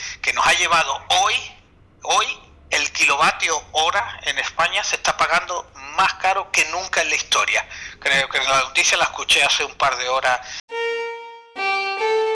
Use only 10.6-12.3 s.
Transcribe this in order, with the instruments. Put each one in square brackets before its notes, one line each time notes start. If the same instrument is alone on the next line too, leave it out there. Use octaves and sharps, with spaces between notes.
[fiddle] A#4
G4
A4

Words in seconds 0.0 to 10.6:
que nos ha llevado hoy, hoy el kilovatio hora en España se está pagando más caro que nunca en la historia. Creo que la noticia la escuché hace un par de horas